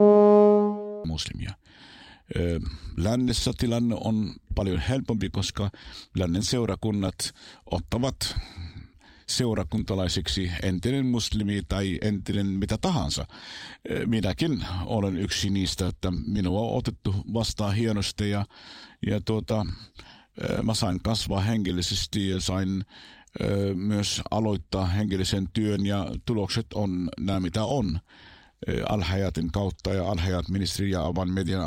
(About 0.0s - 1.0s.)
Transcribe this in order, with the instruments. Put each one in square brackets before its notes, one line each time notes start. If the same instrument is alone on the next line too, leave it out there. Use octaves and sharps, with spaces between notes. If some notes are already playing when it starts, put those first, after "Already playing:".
Already playing: [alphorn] G#3